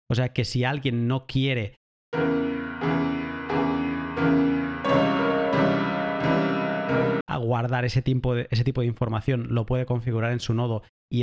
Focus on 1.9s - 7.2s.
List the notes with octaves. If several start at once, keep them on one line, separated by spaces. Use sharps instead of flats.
E2 C#3 E3 A#4
E2 C#3 E3 G#4
E2 C#3 E3 G#4
E2 C#3 E3 A#4
C#2 C3 E3 G3 C#5
A#4
C#2 C3 E3 G3
C#2 C3 E3 G3
C#2 C3 E3 G3 A#4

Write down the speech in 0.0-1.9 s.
O sea que si alguien no quiere